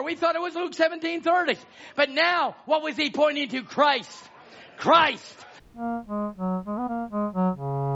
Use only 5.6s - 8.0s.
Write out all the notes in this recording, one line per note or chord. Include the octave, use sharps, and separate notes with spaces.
A#3
G#3
F#3
G#3
B3
A#3
G#3
F#3
C#3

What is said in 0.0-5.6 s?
We thought it was Luke 17:30. But now, what was he pointing to? Christ. Christ.